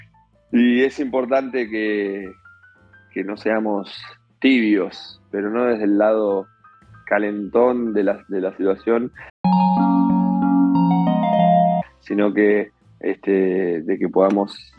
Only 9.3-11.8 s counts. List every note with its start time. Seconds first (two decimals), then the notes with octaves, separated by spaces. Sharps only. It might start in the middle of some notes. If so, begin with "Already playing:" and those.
9.44 F#3 G#5
9.52 A#5
9.60 G#5
9.77 A#3 C#4
10.10 F#3
10.42 A#3 C#4
10.75 F3 A#5
10.91 F#5
11.07 G#3 B3 D#5
11.23 F5
11.33 D#5
11.39 F3 F5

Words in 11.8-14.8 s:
sino que este, de que podamos